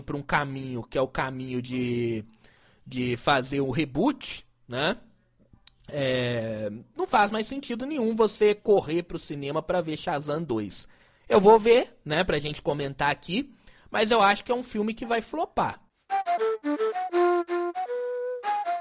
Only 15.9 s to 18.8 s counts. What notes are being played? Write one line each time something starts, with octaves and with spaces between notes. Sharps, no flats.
G5
F5
A4
D4
A4
F#5
F4
F4
F#5
B4
G#5
F5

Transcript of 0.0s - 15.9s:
para um caminho que é o caminho de, de fazer um reboot, né? É, não faz mais sentido nenhum você correr para o cinema para ver Shazam 2. Eu vou ver, né, pra gente comentar aqui. Mas eu acho que é um filme que vai flopar,